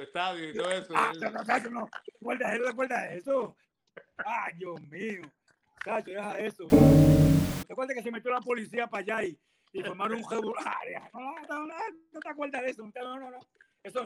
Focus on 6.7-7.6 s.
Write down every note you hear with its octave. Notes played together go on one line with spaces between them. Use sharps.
F#1 D3 D#3 C#4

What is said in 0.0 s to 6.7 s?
estadios y todo eso. Ah, no, no, no, recuerda, recuerda eso. Ay, Dios mío. Cacho, deja eso.